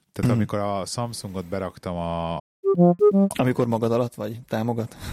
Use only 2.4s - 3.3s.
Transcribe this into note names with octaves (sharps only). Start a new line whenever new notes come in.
G4
F3
G#4
G3